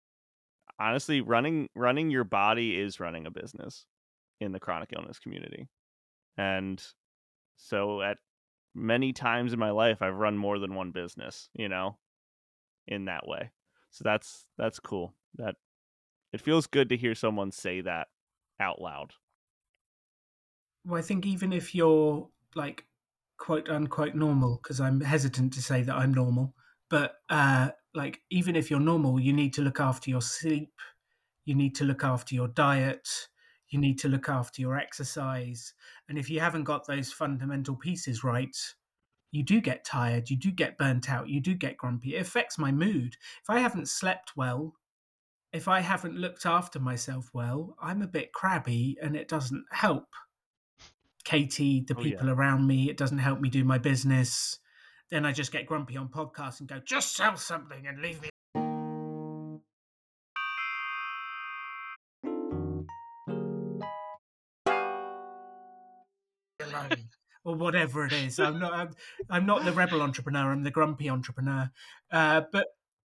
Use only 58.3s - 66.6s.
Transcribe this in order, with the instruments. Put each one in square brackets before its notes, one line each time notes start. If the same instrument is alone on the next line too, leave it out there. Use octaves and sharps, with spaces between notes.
[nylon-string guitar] D#3 A#3 D#4 A#4
[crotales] C#6 D#6 G6 D7 F7 F#7
E6 G6 C7 D#7
[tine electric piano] C4 D4 D#4 F4 A4
F2 D#3 D4 F#4
A#5
D3 F#3 A#3 G4 G#4 A#4
D#5 G#5 B5
[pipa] G3 B3 F#4 [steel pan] G4 F5 G#5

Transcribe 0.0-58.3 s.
honestly running running your body is running a business in the chronic illness community, and so at many times in my life, I've run more than one business, you know, in that way. So that's that's cool. That it feels good to hear someone say that out loud. Well, I think even if you're like quote unquote normal, because I'm hesitant to say that I'm normal, but uh, like even if you're normal, you need to look after your sleep, you need to look after your diet, you need to look after your exercise. And if you haven't got those fundamental pieces right, you do get tired, you do get burnt out, you do get grumpy. It affects my mood. If I haven't slept well, if I haven't looked after myself well, I'm a bit crabby and it doesn't help. Katie, the oh, people yeah. around me, it doesn't help me do my business. Then I just get grumpy on podcasts and go, just sell something and leave me